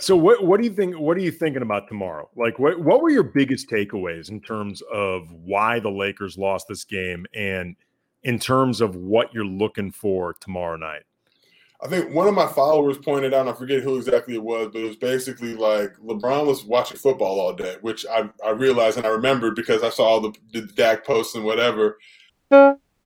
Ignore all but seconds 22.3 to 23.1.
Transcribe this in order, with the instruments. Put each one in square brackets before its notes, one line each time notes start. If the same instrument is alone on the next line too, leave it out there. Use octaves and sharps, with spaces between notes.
[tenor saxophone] C#4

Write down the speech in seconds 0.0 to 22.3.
So what what do you think? What are you thinking about tomorrow? Like what what were your biggest takeaways in terms of why the Lakers lost this game and in terms of what you're looking for tomorrow night? I think one of my followers pointed out, I forget who exactly it was, but it was basically like LeBron was watching football all day, which I, I realized and I remembered because I saw all the, the Dak posts and whatever.